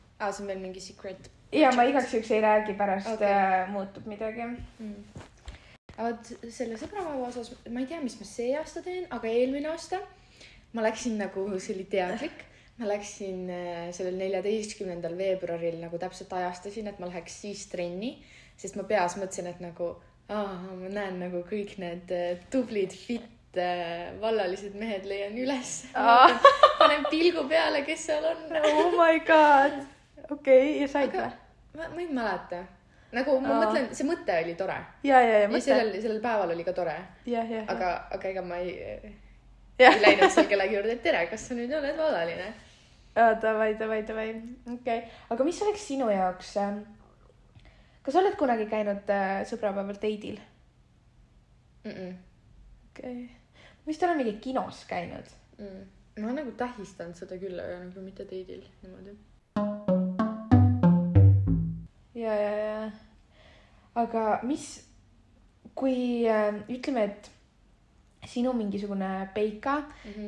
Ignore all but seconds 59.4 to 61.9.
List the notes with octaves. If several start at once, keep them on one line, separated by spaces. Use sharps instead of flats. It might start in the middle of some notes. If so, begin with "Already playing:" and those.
G#3
F#3
A3
G2 B3
F3
G2
A1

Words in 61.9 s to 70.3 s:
ja, ja, ja. aga mis, kui äh, ütleme, et sinu mingisugune peika Mhm.